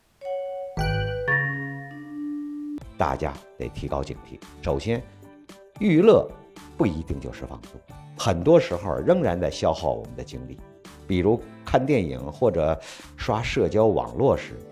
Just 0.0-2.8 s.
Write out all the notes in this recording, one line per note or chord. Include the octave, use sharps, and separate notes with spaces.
C#5 F#5
G#1 B4 G5 F#6
C#3 F5 A6 A#6
D4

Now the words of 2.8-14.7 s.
大家得提高警惕。首先，娱乐不一定就是放松，很多时候仍然在消耗我们的精力。比如看电影或者刷社交网络时，